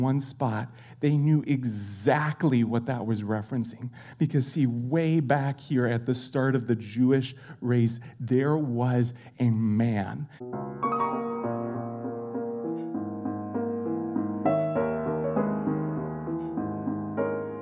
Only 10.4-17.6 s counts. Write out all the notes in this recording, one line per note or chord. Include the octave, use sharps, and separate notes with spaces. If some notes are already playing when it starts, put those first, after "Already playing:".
Already playing: B2
C#2
A#3 C#6
D#6
A#5 C#6
A#3
A#2
A#2
A#3
A#3
E3
G#2
G#2
A#3
E3
G#2
D#3 C#5 E5
D#2 A#4 C#5
D#2 A#4
C#5
G#3 G#4 B4
D#3
D#2
E3
G#2
G#2
G#3 A#4 C#5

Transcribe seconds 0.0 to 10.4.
one spot, they knew exactly what that was referencing. Because, see, way back here at the start of the Jewish race, there was a man